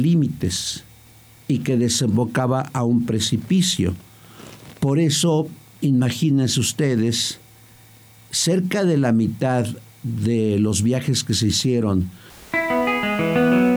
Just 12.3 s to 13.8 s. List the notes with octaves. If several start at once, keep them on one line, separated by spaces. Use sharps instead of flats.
E4
B3
G#4
G#3
E3
B3
F#3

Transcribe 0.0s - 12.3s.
límites y que desembocaba a un precipicio. Por eso, imagínense ustedes, cerca de la mitad de los viajes que se hicieron